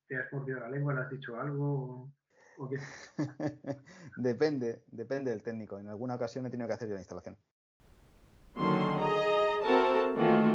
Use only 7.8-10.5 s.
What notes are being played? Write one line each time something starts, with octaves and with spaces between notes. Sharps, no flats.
D3 D#3 F#3 A#3 C#4 C6
G#4 D#5 A#5
C4 E4 F#4 A4 A#4 A5
D#3 E3 A3 A#3 F4 F#4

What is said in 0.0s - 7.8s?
¿Te has mordido la lengua? ¿Le has dicho algo? ¿O qué? depende, depende del técnico. En alguna ocasión he tenido que hacer yo la instalación.